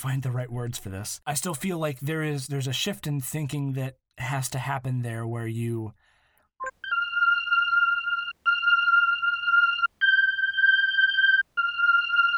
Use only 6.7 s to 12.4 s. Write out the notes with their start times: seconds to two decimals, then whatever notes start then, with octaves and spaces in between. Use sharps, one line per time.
6.84 G6
6.91 F6
8.46 F6
10.01 G6
11.57 F6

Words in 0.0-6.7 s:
find the right words for this i still feel like there is there's a shift in thinking that has to happen there where you